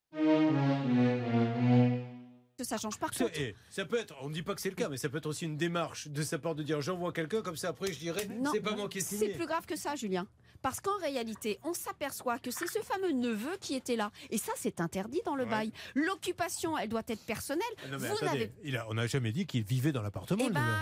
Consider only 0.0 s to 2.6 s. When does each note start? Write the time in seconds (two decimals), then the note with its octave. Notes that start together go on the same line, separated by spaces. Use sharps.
0.11 D#3 D#4
0.46 C#3 C#4
0.81 B2 B3
1.16 A#2 A#3
1.51 B2 B3